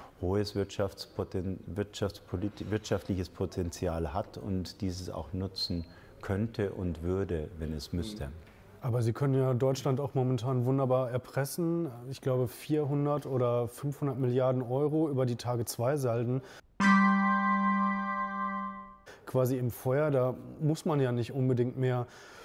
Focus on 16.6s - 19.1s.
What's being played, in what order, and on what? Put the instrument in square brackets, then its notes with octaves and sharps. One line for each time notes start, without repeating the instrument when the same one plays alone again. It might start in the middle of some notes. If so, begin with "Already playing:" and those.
[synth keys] G3 C6 D6 G6 B6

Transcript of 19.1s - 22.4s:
quasi im Feuer. Da muss man ja nicht unbedingt mehr